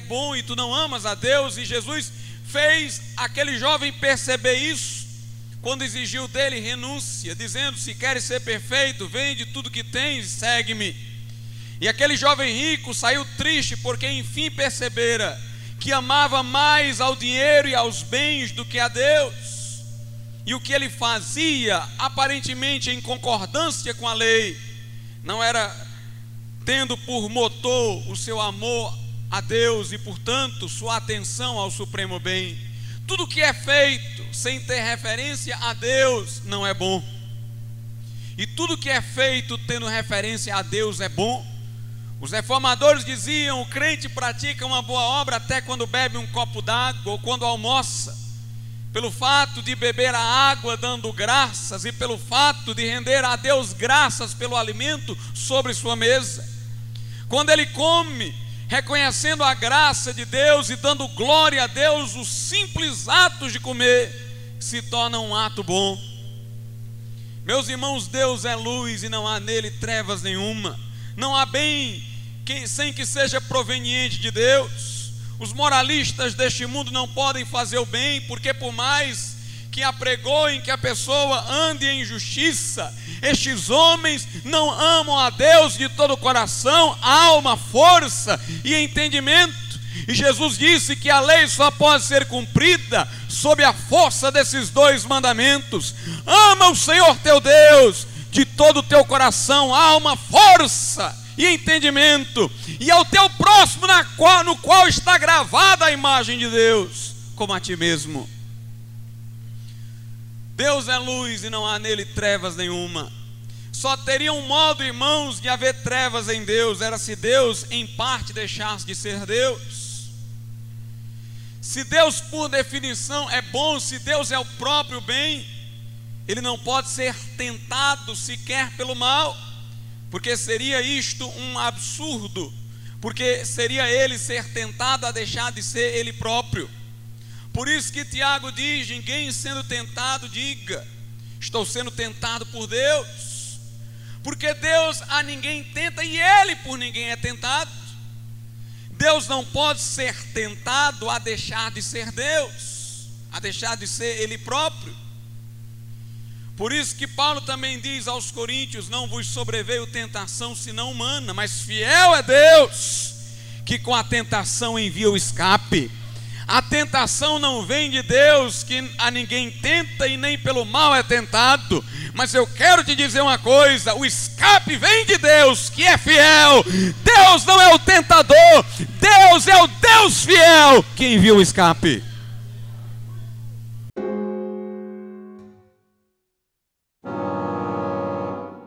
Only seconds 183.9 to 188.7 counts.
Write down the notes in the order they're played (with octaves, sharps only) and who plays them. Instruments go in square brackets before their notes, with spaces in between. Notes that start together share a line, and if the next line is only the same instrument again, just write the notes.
[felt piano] G#3 F#4 C5
[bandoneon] G2 A#2 D#3 F#3 B3 C#4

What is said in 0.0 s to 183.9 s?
bom e tu não amas a Deus, e Jesus fez aquele jovem perceber isso quando exigiu dele renúncia, dizendo: Se queres ser perfeito, vende tudo que tens e segue-me. E aquele jovem rico saiu triste porque enfim percebera que amava mais ao dinheiro e aos bens do que a Deus. E o que ele fazia, aparentemente em concordância com a lei, não era tendo por motor o seu amor a Deus e, portanto, sua atenção ao supremo bem. Tudo que é feito sem ter referência a Deus não é bom. E tudo que é feito tendo referência a Deus é bom. Os reformadores diziam: o crente pratica uma boa obra até quando bebe um copo d'água ou quando almoça. Pelo fato de beber a água dando graças e pelo fato de render a Deus graças pelo alimento sobre sua mesa. Quando ele come, reconhecendo a graça de Deus e dando glória a Deus, os simples atos de comer se tornam um ato bom. Meus irmãos, Deus é luz e não há nele trevas nenhuma. Não há bem sem que seja proveniente de Deus. Os moralistas deste mundo não podem fazer o bem, porque por mais que apregoem que a pessoa ande em justiça. Estes homens não amam a Deus de todo o coração, alma, força e entendimento. E Jesus disse que a lei só pode ser cumprida sob a força desses dois mandamentos: ama o Senhor teu Deus de todo o teu coração, alma, força e entendimento, e ao teu próximo na qual, no qual está gravada a imagem de Deus, como a ti mesmo. Deus é luz e não há nele trevas nenhuma. Só teria um modo, irmãos, de haver trevas em Deus, era se Deus, em parte, deixasse de ser Deus. Se Deus, por definição, é bom, se Deus é o próprio bem, ele não pode ser tentado sequer pelo mal, porque seria isto um absurdo, porque seria ele ser tentado a deixar de ser ele próprio. Por isso que Tiago diz: ninguém sendo tentado, diga, estou sendo tentado por Deus. Porque Deus a ninguém tenta e Ele por ninguém é tentado. Deus não pode ser tentado a deixar de ser Deus, a deixar de ser Ele próprio. Por isso que Paulo também diz aos Coríntios: Não vos sobreveio tentação senão humana, mas fiel é Deus, que com a tentação envia o escape. A tentação não vem de Deus, que a ninguém tenta e nem pelo mal é tentado. Mas eu quero te dizer uma coisa: o escape vem de Deus, que é fiel. Deus não é o tentador, Deus é o Deus fiel que envia o escape.